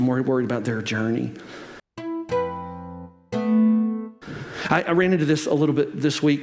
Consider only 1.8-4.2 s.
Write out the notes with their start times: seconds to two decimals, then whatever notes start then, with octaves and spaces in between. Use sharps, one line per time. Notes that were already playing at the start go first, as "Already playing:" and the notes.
1.98 E4
2.29 F2 B4
3.32 A3 B3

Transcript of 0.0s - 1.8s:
I'm more worried about their journey.